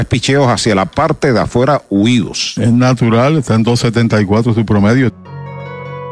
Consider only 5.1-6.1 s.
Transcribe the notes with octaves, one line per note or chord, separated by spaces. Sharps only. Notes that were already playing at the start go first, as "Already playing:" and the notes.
Already playing: F#2 F#3 C#5
C#3 A#4
C#5
C#3
C#5
B4
C#3
B4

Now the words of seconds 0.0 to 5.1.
picheos hacia la parte de afuera huidos. Es natural, está en 2.74 su promedio,